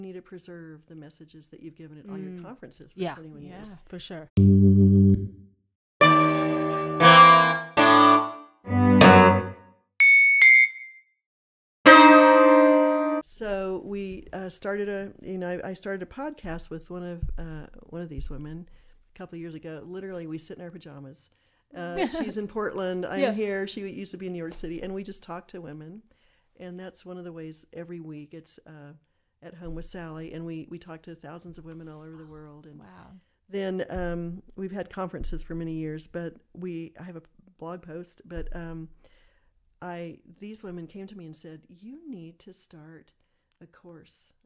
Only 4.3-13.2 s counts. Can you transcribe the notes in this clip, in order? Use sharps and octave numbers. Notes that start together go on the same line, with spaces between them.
G2
D#2 D5
E3 A#3 C4
A2 D4
G2 B3
F#2 F#3
C#7
C7
D4 D#4 C5